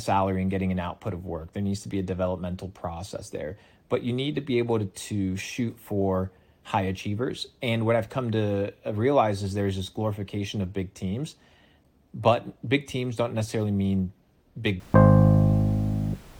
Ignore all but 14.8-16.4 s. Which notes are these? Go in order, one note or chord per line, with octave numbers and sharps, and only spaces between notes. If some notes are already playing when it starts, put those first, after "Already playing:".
G#1 C5